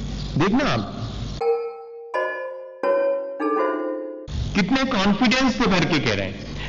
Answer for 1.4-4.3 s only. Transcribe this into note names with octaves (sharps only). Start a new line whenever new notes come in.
A#4 G5 A5
F#4 C5 D5 D#5 A5 B5
C#4 E4 F#4 B4 C#5 A5
D4 D#4 G#4 A4 A5
C#4 D#4 F4 F#4 C5 E5